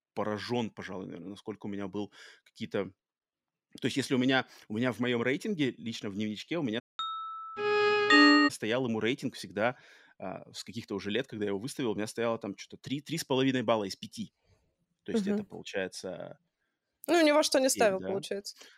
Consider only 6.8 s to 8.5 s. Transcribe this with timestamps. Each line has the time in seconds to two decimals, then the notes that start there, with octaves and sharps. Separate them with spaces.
6.99 E6
7.62 G#4
8.10 D4 D#6 A#6 F7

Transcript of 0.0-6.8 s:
поражен, пожалуй, наверное, насколько у меня был какие-то... То есть если у меня, у меня в моем рейтинге, лично в дневничке, у меня